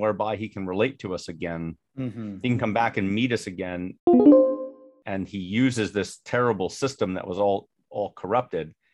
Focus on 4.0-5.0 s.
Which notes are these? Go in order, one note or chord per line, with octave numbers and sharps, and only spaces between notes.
F4
B3
G#4
D4
C5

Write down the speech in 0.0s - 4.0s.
whereby He can relate to us again. Mm-hmm. He can come back and meet us again,